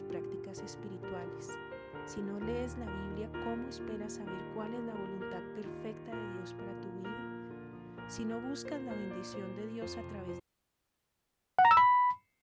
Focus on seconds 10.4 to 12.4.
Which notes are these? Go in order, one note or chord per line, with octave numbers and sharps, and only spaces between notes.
F#5
A#5
E6
B5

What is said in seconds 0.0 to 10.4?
prácticas espirituales. Si no lees la Biblia, ¿cómo esperas saber cuál es la voluntad perfecta de Dios para tu vida? Si no buscas la bendición de Dios a través